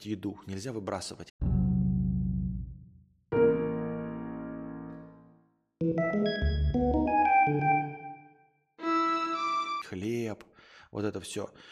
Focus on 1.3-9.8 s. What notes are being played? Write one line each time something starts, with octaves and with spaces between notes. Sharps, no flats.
A#1 E2 C3 F#3
A1 A#3 A#4
E3
E5
G#3
G#6
D2
B3
D#4
G#5
G5
D3
G5
E4 E6
D6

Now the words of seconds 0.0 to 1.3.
еду, нельзя выбрасывать